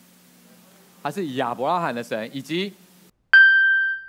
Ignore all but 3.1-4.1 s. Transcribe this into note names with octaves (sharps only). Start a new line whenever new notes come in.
G6